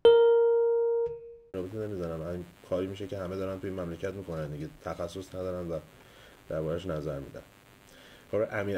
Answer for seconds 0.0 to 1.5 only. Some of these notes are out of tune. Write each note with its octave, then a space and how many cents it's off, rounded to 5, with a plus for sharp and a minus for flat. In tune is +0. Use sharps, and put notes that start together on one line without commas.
A#4 +0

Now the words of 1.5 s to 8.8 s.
رابطه نمی‌زنم. این کاری میشه که همه دارن توی مملکت می‌کنن. دیگه تخصص ندارن و دربارش نظر میدن. کار امیر